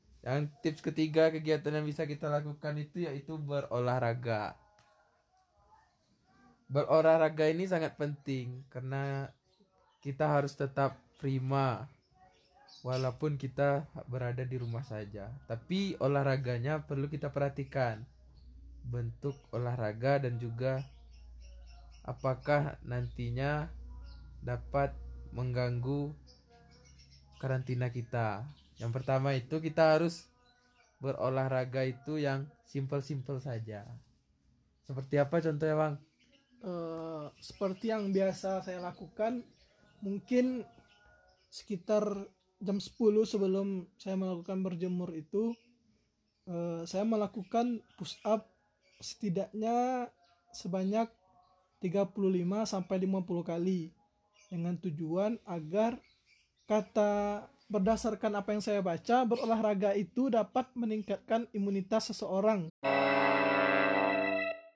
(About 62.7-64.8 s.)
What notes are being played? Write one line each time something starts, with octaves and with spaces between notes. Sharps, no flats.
G2 C#3 E5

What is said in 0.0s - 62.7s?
Yang tips ketiga kegiatan yang bisa kita lakukan itu yaitu berolahraga. Berolahraga ini sangat penting karena kita harus tetap prima walaupun kita berada di rumah saja. Tapi olahraganya perlu kita perhatikan. Bentuk olahraga dan juga apakah nantinya dapat mengganggu karantina kita. Yang pertama itu kita harus berolahraga itu yang simpel-simpel saja. Seperti apa contohnya, Bang? Eh, seperti yang biasa saya lakukan, mungkin sekitar jam 10 sebelum saya melakukan berjemur itu eh, saya melakukan push up setidaknya sebanyak 35 sampai 50 kali dengan tujuan agar kata berdasarkan apa yang saya baca berolahraga itu dapat meningkatkan imunitas seseorang